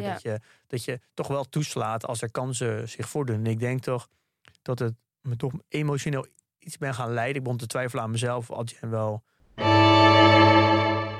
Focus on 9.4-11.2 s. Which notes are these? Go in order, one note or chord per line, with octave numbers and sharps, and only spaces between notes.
G#2 E4 A4 C#5 D5 A5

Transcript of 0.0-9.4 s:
Ja. Dat, je, dat je toch wel toeslaat als er kansen zich voordoen. En ik denk toch dat het me toch emotioneel iets ben gaan leiden. Ik begon te twijfelen aan mezelf of wel